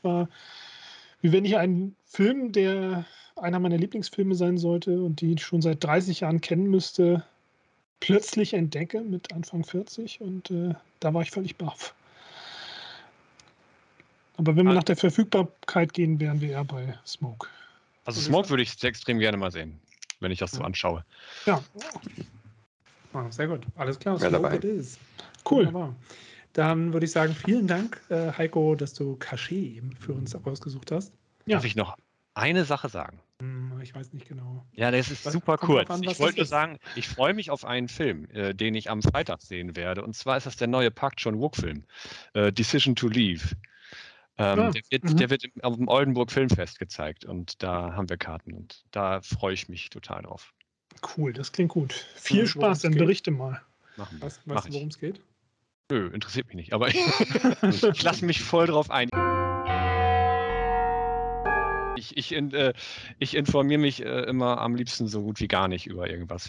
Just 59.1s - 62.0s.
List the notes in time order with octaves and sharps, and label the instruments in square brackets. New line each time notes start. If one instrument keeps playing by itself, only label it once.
[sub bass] F#2 [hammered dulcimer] C4 [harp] F4 F#6 D7
[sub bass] F2 [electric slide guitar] A#4 F#5
[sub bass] F1 [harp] A#5
[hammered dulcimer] G4 A4 G#5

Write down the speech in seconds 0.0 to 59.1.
war, wie wenn ich einen Film, der einer meiner Lieblingsfilme sein sollte und die ich schon seit 30 Jahren kennen müsste, plötzlich entdecke mit Anfang 40 und äh, da war ich völlig baff. Aber wenn wir ah. nach der Verfügbarkeit gehen, wären wir eher bei Smoke. Also Smoke würde ich extrem gerne mal sehen, wenn ich das so anschaue. Ja. Oh, sehr gut. Alles klar. Smoke dabei. it is. Cool. Wunderbar. Dann würde ich sagen, vielen Dank, äh, Heiko, dass du Cachet für uns rausgesucht hast. Ja. Darf ich noch eine Sache sagen? Hm, ich weiß nicht genau. Ja, das ist was, super kurz. An, ich wollte sagen, ich freue mich auf einen Film, äh, den ich am Freitag sehen werde. Und zwar ist das der neue Park John Wook Film, äh, Decision to Leave. Ähm, ja. der, wird, mhm. der wird auf dem Oldenburg Filmfest gezeigt und da haben wir Karten und da freue ich mich total drauf. Cool, das klingt gut. Viel ja, Spaß, dann berichte mal. Machen wir. Weißt, weißt du, worum es geht? Nö, interessiert mich nicht, aber ich, ich lasse mich voll drauf ein.